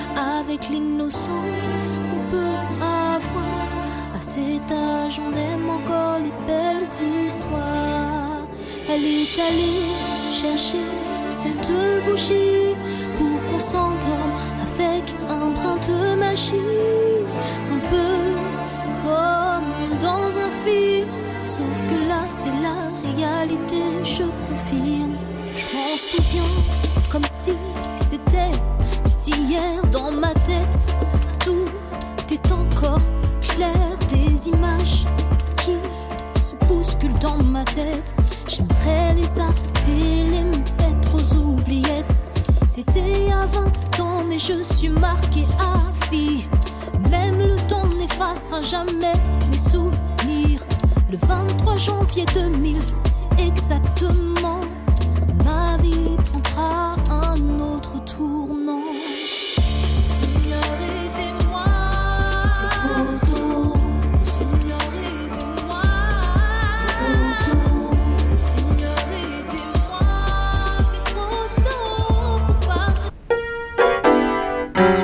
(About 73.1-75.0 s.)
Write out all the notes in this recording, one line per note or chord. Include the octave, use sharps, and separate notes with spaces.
A#4
G4 A#4 B4 C#5 F5
B3 D4 E4 G4 A4
F#2 F#3 G3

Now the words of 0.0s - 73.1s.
Avec l'innocence qu'on peut avoir. À cet âge, on aime encore les belles histoires. Elle est allée chercher cette bougie pour qu'on s'endorme avec un brin de magie. Un peu comme dans un film. Sauf que là, c'est la je confirme. Je m'en souviens comme si c'était hier dans ma tête. Tout est encore clair, des images qui se bousculent dans ma tête. J'aimerais les appeler, les mettre aux oubliettes. C'était il y a 20 ans, mais je suis marquée à vie. Même le temps n'effacera jamais mes souvenirs. Le 23 janvier 2000, exactement, ma vie prendra un autre tournant.